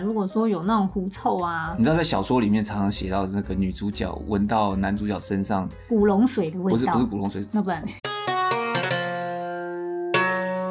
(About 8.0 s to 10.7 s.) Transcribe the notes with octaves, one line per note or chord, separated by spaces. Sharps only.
G#4
F#4
A#3
F3
F#3
F3
F#3